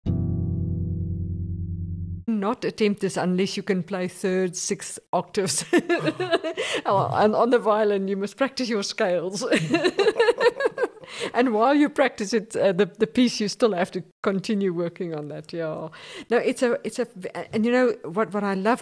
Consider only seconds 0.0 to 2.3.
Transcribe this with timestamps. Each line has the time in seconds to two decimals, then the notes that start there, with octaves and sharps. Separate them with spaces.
0.06 E1 F#2 B2 E3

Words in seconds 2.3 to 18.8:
not attempt this unless you can play third, sixth octaves. and on the violin, you must practice your scales. and while you practice it, uh, the the piece you still have to continue working on that. Yeah. No, it's a it's a and you know what what I love